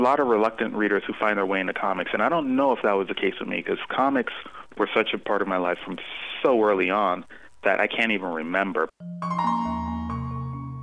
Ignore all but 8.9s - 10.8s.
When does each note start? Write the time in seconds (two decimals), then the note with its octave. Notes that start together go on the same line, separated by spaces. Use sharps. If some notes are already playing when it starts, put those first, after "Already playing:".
9.00 F3
9.22 F3 C#6
9.30 C6
9.38 A#5
9.44 A#3 C6
9.65 D#2
9.88 A#3
10.09 C3 C#6
10.31 C3
10.53 C#4